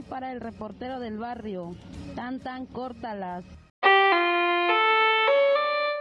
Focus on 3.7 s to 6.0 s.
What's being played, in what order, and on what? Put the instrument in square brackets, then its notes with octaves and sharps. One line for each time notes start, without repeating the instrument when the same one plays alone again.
[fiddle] G4
F4
A4
C#5
D5